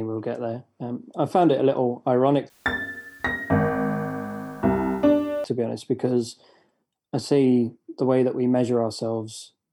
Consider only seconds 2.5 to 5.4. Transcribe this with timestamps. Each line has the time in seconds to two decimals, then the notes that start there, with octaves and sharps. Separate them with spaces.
2.66 A6
3.24 A#6
3.50 G#1
4.63 C2
5.03 D4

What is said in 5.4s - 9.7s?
to be honest because I see the way that we measure ourselves